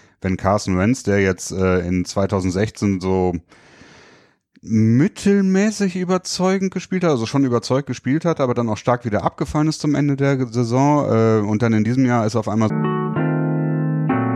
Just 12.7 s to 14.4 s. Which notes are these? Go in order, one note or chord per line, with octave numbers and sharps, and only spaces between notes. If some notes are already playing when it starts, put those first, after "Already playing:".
Already playing: D#3 F#3 A3
F#4
D#3 A3 C4 F4
A#2 F#3 A3 C4 F#4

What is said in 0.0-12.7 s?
wenn Carson Wentz, der jetzt äh, in 2016 so mittelmäßig überzeugend gespielt hat, also schon überzeugt gespielt hat, aber dann auch stark wieder abgefallen ist zum Ende der Saison äh, und dann in diesem Jahr ist er auf einmal